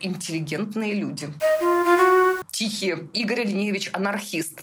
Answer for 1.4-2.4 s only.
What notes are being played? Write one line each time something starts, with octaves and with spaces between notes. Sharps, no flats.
D#5
F4
F4
F#4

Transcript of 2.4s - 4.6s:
Тихие. Игорь Ильиневич анархист.